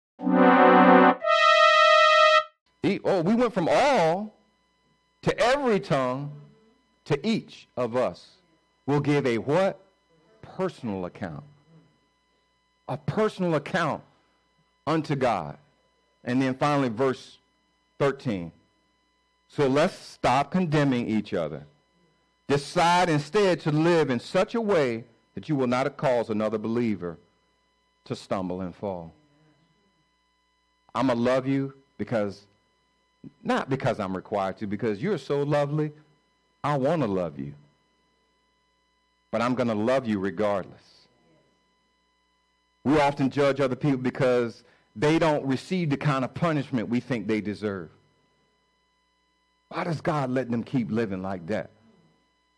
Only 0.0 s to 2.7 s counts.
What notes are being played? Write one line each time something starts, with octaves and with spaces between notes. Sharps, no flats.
F#3 B3 C4 D4
D#5 E5